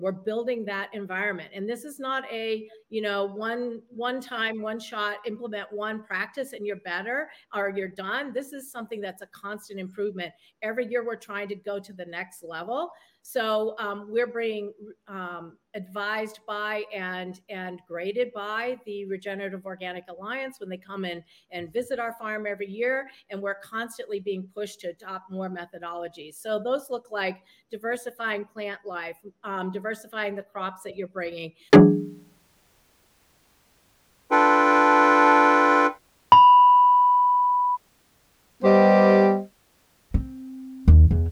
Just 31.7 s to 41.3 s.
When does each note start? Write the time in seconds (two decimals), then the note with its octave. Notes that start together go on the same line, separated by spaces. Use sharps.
31.73 E3 F#3 G#3 D4 G#4
34.31 D4 F4 A4 B4 G5
36.32 B5
38.63 G3 B3 G4 C5 D#5
40.14 C4
40.88 D#2
41.11 E2